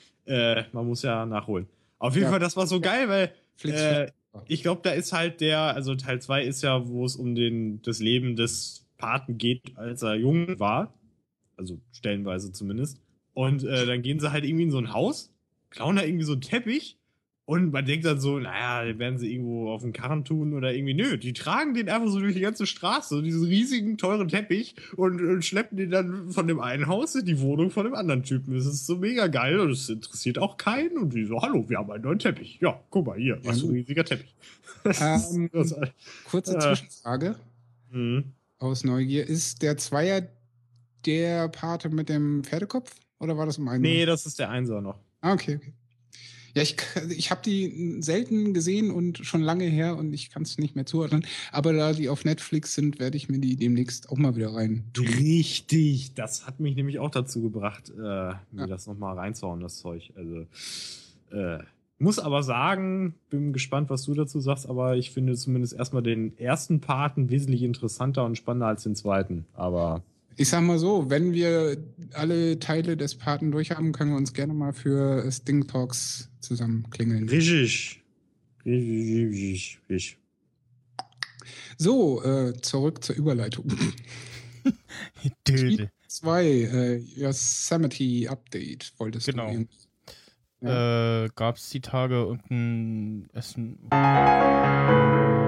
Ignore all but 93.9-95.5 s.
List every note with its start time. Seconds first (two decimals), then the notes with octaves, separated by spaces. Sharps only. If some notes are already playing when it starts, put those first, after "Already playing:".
93.92 C#3 A5
94.04 G#5
94.14 C#2 F#5
94.27 G#5
94.40 C#4
94.64 C#3
94.88 A2 B4
95.13 A2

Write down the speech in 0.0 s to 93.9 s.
Äh, man muss ja nachholen. Auf jeden Ja. Fall, das war so geil, weil Äh, ich glaube, da ist halt der, also Teil 2 ist ja, wo es um den, das Leben des Paten geht, als er jung war. Also stellenweise zumindest. Und äh, dann gehen sie halt irgendwie in so ein Haus, klauen da irgendwie so einen Teppich und man denkt dann so, naja, den werden sie irgendwo auf den Karren tun oder irgendwie, nö, die tragen den einfach so durch die ganze Straße, diesen riesigen, teuren Teppich und, und schleppen den dann von dem einen Haus in die Wohnung von dem anderen Typen. Das ist so mega geil und es interessiert auch keinen und die so, hallo, wir haben einen neuen Teppich. Ja, guck mal hier, was für ein riesiger Teppich. Ähm. Kurze äh, Zwischenfrage Mhm. aus Neugier. Ist der Zweier der Pate mit dem Pferdekopf? Oder war das im einen? Nee, das ist der Einser noch. Ah, okay, okay. Ja, ich, ich habe die selten gesehen und schon lange her und ich kann es nicht mehr zuordnen. Aber da die auf Netflix sind, werde ich mir die demnächst auch mal wieder rein. tun. Richtig, das hat mich nämlich auch dazu gebracht, äh, mir Ja. das nochmal reinzuhauen, das Zeug. Also, äh, muss aber sagen, bin gespannt, was du dazu sagst, aber ich finde zumindest erstmal den ersten Parten wesentlich interessanter und spannender als den zweiten. Aber Ich sag mal so, wenn wir alle Teile des Paten durch haben, können wir uns gerne mal für Sting Talks zusammenklingeln. richtig. Richtig, richtig, richtig. So, äh, zurück zur Überleitung. Döde. Zwei, äh, Yosemite Update wolltest Genau. du eben. Äh, Gab es die Tage irgendein ist ein